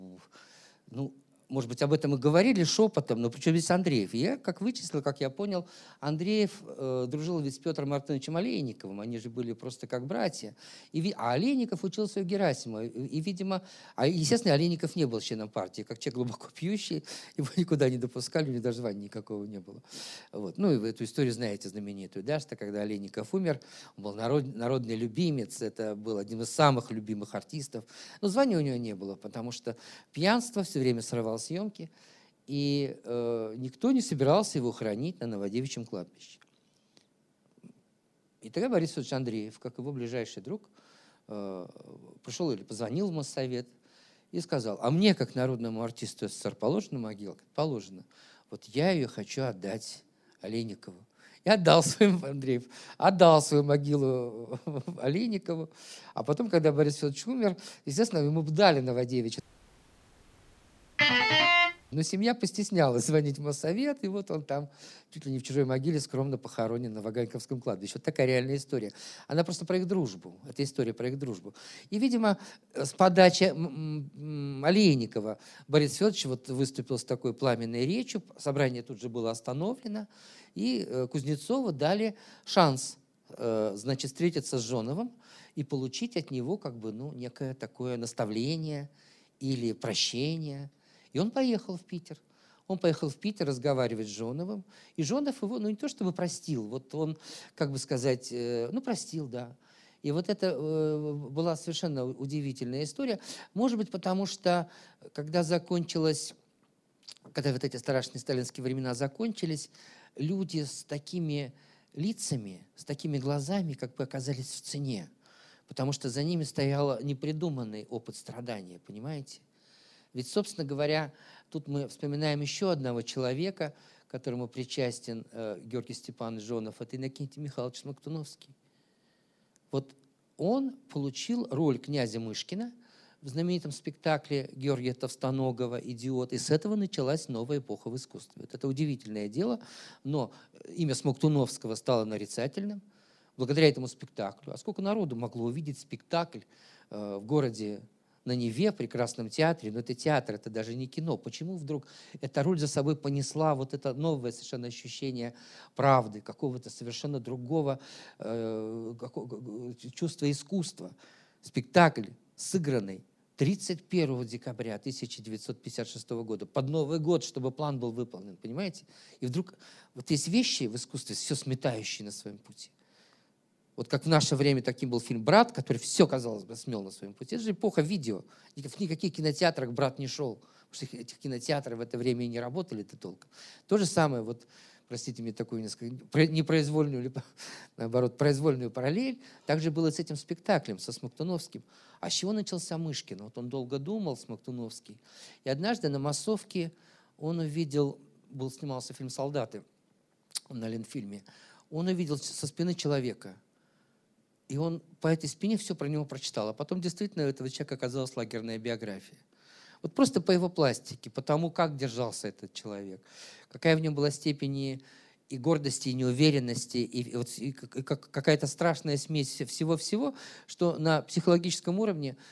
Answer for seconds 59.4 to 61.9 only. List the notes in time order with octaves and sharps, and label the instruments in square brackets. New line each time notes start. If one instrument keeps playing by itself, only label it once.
[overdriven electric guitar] D4
B3
A4
D#4
F4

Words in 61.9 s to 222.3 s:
Но семья постеснялась звонить в Моссовет, и вот он там чуть ли не в чужой могиле скромно похоронен на Ваганьковском кладбище. Вот такая реальная история. Она просто про их дружбу. Это история про их дружбу. И, видимо, с подачи Олейникова Борис Федорович вот выступил с такой пламенной речью. Собрание тут же было остановлено. И э, Кузнецову дали шанс значит, встретиться с Жоновым и получить от него как бы, ну, некое такое наставление или прощение. И он поехал в Питер. Он поехал в Питер разговаривать с Жоновым, и Жонов его, ну, не то чтобы простил, вот он, как бы сказать, э, ну, простил, да. И вот это э, была совершенно удивительная история. Может быть, потому что, когда закончилась, когда вот эти страшные сталинские времена закончились, люди с такими лицами, с такими глазами, как бы оказались в цене. Потому что за ними стоял непридуманный опыт страдания, понимаете? Ведь, собственно говоря, тут мы вспоминаем еще одного человека, которому причастен э, Георгий Степанович Жонов, это Иннокентий Михайлович Мактуновский. Вот он получил роль князя Мышкина– в знаменитом спектакле Георгия Товстоногова «Идиот». И с этого началась новая эпоха в искусстве. Это удивительное дело, но имя Смоктуновского стало нарицательным благодаря этому спектаклю. А сколько народу могло увидеть спектакль э, в городе на Неве, в прекрасном театре, но это театр, это даже не кино. Почему вдруг эта роль за собой понесла вот это новое совершенно ощущение правды, какого-то совершенно другого э, какого, чувства искусства? Спектакль, сыгранный 31 декабря 1956 года, под Новый год, чтобы план был выполнен, понимаете? И вдруг вот есть вещи в искусстве, все сметающие на своем пути. Вот как в наше время таким был фильм «Брат», который все, казалось бы, смел на своем пути. Это же эпоха видео. В никаких кинотеатрах «Брат» не шел. Потому что этих кинотеатров в это время и не работали-то толком. То же самое, вот, простите мне такую несколько, непроизвольную, или наоборот, произвольную параллель, также было с этим спектаклем, со Смоктуновским. А с чего начался Мышкин? Вот он долго думал, Смоктуновский. И однажды на массовке он увидел, был, снимался фильм «Солдаты» на Ленфильме, он увидел со спины человека– и он по этой спине все про него прочитал. А потом действительно у этого человека оказалась лагерная биография. Вот просто по его пластике, по тому, как держался этот человек, какая в нем была степень и гордости, и неуверенности, и, вот, и какая-то страшная смесь всего-всего, что на психологическом уровне